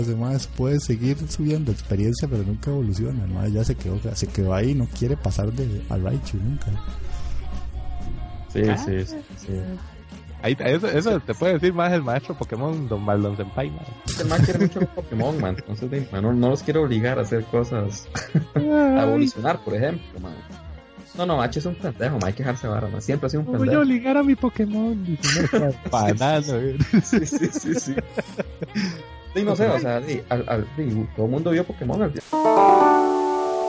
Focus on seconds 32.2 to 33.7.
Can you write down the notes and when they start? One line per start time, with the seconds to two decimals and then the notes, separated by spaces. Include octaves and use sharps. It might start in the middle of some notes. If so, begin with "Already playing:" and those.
32.33 D#4
32.44 A3
32.56 G3
32.68 F#4
32.80 D4